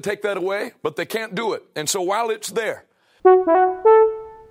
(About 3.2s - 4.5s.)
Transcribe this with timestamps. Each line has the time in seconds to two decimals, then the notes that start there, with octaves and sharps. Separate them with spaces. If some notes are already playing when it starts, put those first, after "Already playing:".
3.25 F#4
3.47 E4
3.55 F#4
3.85 A4